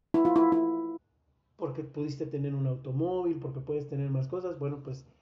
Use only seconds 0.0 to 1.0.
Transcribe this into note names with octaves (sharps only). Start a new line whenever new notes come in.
E4
F4
E4
E4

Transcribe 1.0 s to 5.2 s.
porque pudiste tener un automóvil, porque puedes tener más cosas, bueno, pues